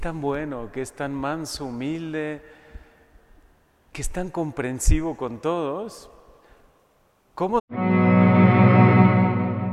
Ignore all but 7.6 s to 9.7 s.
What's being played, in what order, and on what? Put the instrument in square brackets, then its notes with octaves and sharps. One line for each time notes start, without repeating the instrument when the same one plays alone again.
[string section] G#2 B2 F#3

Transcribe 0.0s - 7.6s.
tan bueno, que es tan manso, humilde, que es tan comprensivo con todos, cómo